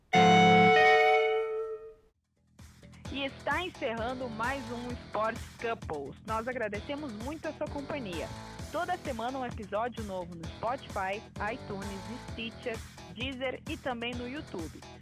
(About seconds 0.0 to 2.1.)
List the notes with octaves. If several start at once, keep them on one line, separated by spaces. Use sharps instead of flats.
G#2 F3 A4 F5 F#5
D#5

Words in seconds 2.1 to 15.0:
E está encerrando mais um Sports Couples. Nós agradecemos muito a sua companhia. Toda semana um episódio novo no Spotify, iTunes, Stitcher, Deezer e também no YouTube.